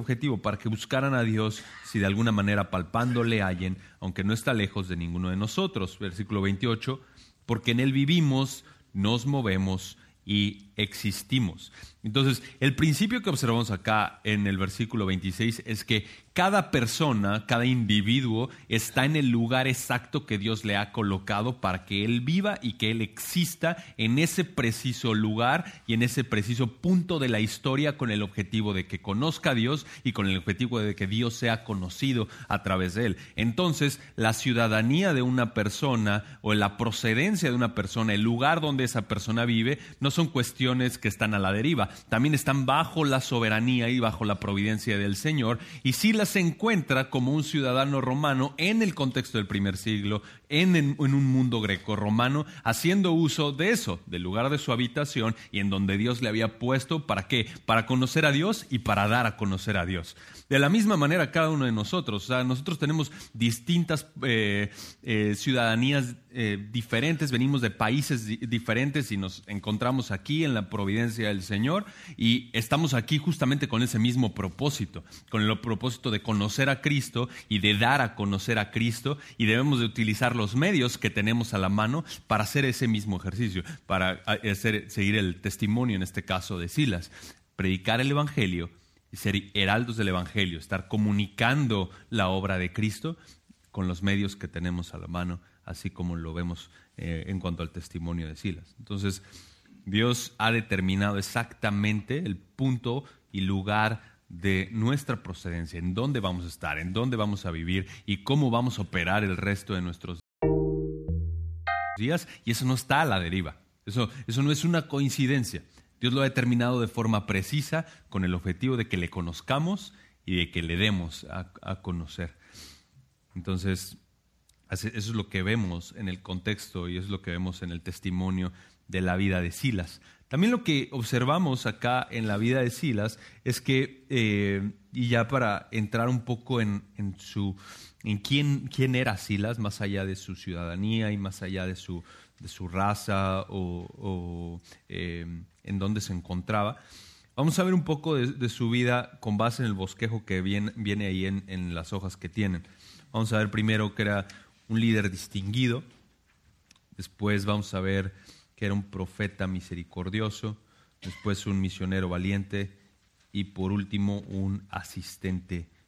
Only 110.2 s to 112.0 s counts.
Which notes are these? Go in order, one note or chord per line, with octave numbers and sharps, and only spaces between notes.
G#1 D#3 D#4 E4 G4 A#4
E2
F5 G5 D#6 G6 A#6 C7